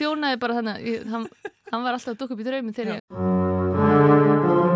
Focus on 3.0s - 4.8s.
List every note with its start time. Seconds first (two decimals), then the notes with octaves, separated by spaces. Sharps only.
3.13 F#2
3.75 D3 G#3
4.43 F3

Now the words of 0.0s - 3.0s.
þjónaði bara þannig, hann, hann var alltaf að dukka upp í draumi þegar Já.